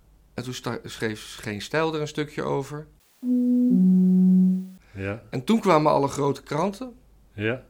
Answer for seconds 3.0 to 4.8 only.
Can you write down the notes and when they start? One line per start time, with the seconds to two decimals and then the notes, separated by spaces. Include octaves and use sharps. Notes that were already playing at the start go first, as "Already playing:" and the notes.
3.23 B3
3.70 F#3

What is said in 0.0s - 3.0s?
En toen schreef Geen Stijl er een stukje over.